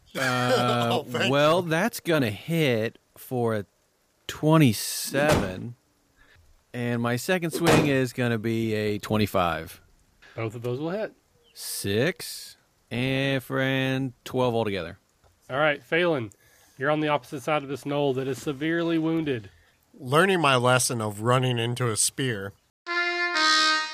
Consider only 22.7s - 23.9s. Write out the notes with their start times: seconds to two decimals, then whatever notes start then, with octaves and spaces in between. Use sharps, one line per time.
22.88 F4
23.35 D#4